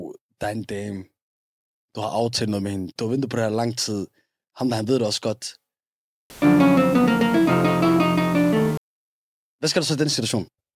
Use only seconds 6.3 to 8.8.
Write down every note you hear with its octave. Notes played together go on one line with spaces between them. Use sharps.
F#2 D3 F3 D4
C#4
C4
B3
A#3
A#3
E4
F2 C3 F3 D#4
D#4
E4
D#4
D#4
D4
D#2 D#3 A3